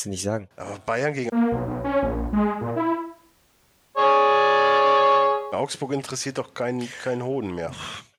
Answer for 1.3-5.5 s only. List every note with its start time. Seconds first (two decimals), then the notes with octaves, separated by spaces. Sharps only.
1.32 A#3
1.52 B1
1.67 B1
1.84 C#4
2.02 A#1
2.33 G#3
2.61 A#2
2.76 E4
3.97 G#4 C#5 D5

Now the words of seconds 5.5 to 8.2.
Augsburg interessiert doch keinen keinen Hoden mehr.